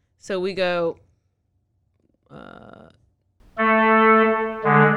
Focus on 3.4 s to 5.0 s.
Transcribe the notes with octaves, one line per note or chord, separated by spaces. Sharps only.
A3 A4
D3 G#3